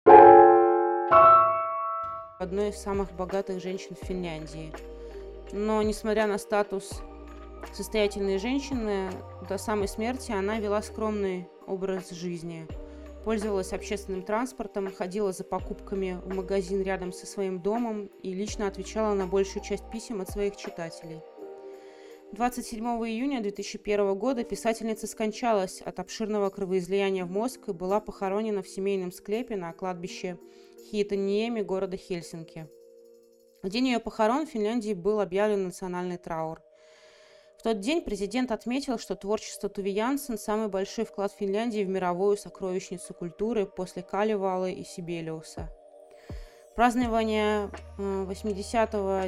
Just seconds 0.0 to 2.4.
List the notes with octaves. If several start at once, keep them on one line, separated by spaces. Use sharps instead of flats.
F4 A4 C#5 G5 G#5
E5 C#6 E6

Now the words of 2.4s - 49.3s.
одной из самых богатых женщин в Финляндии. Но, несмотря на статус состоятельной женщины, до самой смерти она вела скромный образ жизни. Пользовалась общественным транспортом, ходила за покупками в магазин рядом со своим домом и лично отвечала на большую часть писем от своих читателей. 27 июня 2001 года писательница скончалась от обширного кровоизлияния в мозг и была похоронена в семейном склепе на кладбище Хиетаниеми города Хельсинки. В день ее похорон в Финляндии был объявлен национальный траур. В тот день президент отметил, что творчество Туви Янсен– самый большой вклад Финляндии в мировую сокровищницу культуры после Каливалы и Сибелиуса– Празднование 80-го